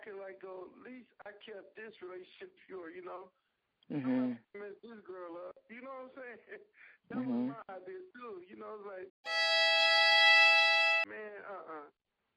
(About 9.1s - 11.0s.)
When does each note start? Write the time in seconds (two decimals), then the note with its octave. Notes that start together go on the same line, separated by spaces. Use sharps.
9.28 E5 G#5